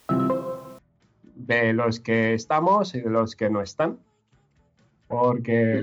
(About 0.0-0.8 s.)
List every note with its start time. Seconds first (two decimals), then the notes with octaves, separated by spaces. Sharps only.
0.09 C3 E3 G3 C4 F4 E5
0.19 E5
0.30 C5